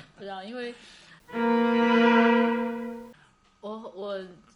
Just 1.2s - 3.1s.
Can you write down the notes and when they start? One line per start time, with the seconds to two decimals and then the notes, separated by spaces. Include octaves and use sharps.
1.31 A#3 B4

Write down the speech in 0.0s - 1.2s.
不知道，因为